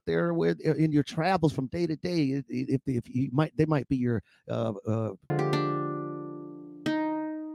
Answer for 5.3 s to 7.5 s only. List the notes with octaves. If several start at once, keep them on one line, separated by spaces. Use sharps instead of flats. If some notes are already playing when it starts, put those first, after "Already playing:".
Already playing: D3 F3 G#3 F4
G4
D4
D#4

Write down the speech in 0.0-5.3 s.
there where uh, in your travels from day to day if, if you might they might be your uh, uh